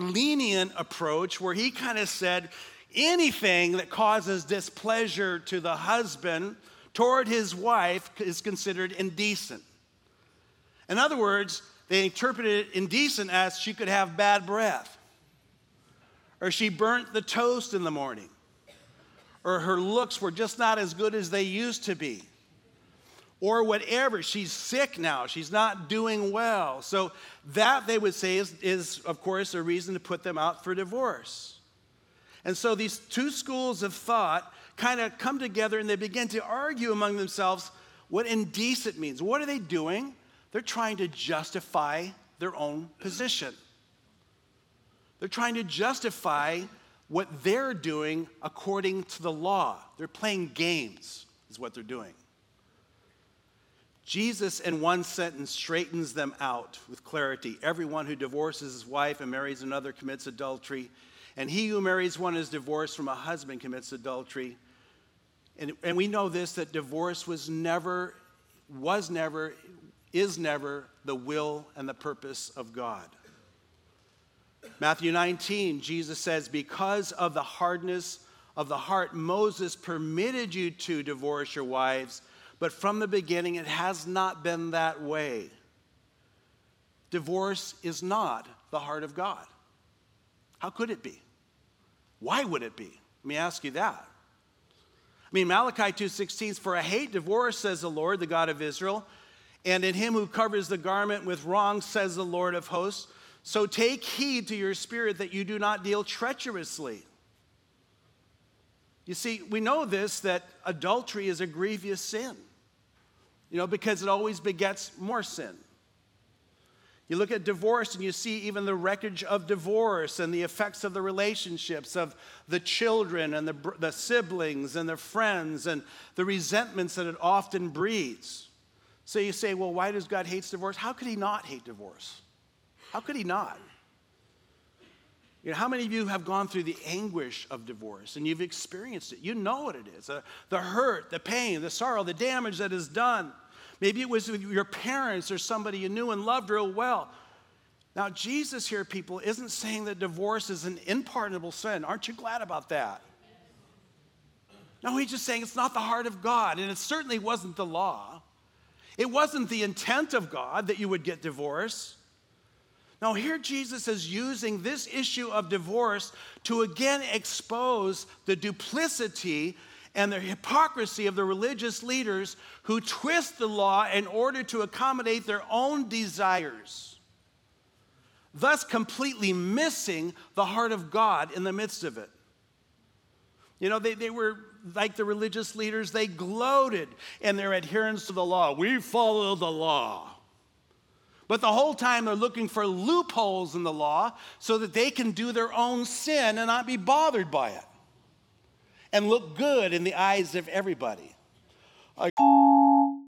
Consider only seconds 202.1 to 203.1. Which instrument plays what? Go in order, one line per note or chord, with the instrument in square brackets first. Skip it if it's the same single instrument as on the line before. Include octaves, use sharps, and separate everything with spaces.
[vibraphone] C#4 F5 G#5 A5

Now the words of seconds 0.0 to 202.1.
lenient approach where he kind of said anything that causes displeasure to the husband toward his wife is considered indecent. In other words, they interpreted it indecent as she could have bad breath, or she burnt the toast in the morning, or her looks were just not as good as they used to be or whatever. She's sick now. She's not doing well. So, that they would say is, is, of course, a reason to put them out for divorce. And so, these two schools of thought kind of come together and they begin to argue among themselves what indecent means. What are they doing? They're trying to justify their own position. They're trying to justify what they're doing according to the law. They're playing games, is what they're doing. Jesus, in one sentence, straightens them out with clarity. Everyone who divorces his wife and marries another commits adultery, and he who marries one is divorced from a husband commits adultery. And, and we know this that divorce was never, was never, is never the will and the purpose of God. Matthew 19, Jesus says, Because of the hardness of the heart, Moses permitted you to divorce your wives but from the beginning, it has not been that way. Divorce is not the heart of God. How could it be? Why would it be? Let me ask you that. I mean, Malachi 2:16, for I hate divorce, says the Lord, the God of Israel, and in him who covers the garment with wrong, says the Lord of hosts. So take heed to your spirit that you do not deal treacherously. You see, we know this that adultery is a grievous sin you know, because it always begets more sin. You look at divorce and you see even the wreckage of divorce and the effects of the relationships of the children and the, the siblings and the friends and the resentments that it often breeds. So you say, well, why does God hate divorce? How could he not hate divorce? How could he not? You know, how many of you have gone through the anguish of divorce and you've experienced it? You know what it is uh, the hurt, the pain, the sorrow, the damage that is done. Maybe it was with your parents or somebody you knew and loved real well. Now, Jesus here, people, isn't saying that divorce is an unpardonable sin. Aren't you glad about that? No, he's just saying it's not the heart of God, and it certainly wasn't the law. It wasn't the intent of God that you would get divorce. Now, here Jesus is using this issue of divorce to again expose the duplicity and the hypocrisy of the religious leaders who twist the law in order to accommodate their own desires, thus completely missing the heart of God in the midst of it. You know, they, they were like the religious leaders, they gloated in their adherence to the law. We follow the law. But the whole time they're looking for loopholes in the law so that they can do their own sin and not be bothered by it and look good in the eyes of everybody. I